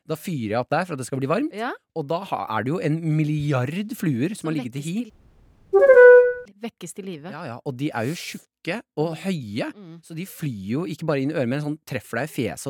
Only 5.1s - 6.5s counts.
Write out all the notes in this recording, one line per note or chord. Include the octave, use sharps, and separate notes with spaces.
G4
C#5
C5
B4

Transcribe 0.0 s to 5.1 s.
Da fyrer jeg opp der for at det skal bli varmt, Ja. og da er det jo en milliard fluer som har ligget i hi.